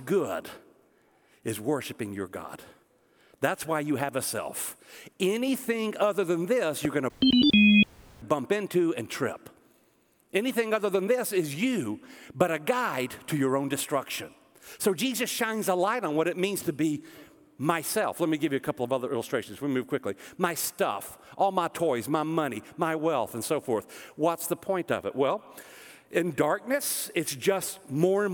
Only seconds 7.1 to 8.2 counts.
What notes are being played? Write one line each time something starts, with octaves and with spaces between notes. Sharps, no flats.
C4
B3
D4
G#3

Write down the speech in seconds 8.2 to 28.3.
bump into and trip. Anything other than this is you, but a guide to your own destruction. So Jesus shines a light on what it means to be myself. Let me give you a couple of other illustrations. We move quickly. My stuff, all my toys, my money, my wealth, and so forth. What's the point of it? Well, in darkness, it's just more and